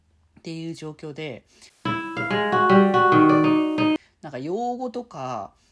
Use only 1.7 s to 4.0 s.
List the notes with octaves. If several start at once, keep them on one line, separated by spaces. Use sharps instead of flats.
E4
F5
G#3
F#4
G3
F#4
D#3
D5
D#4
D#4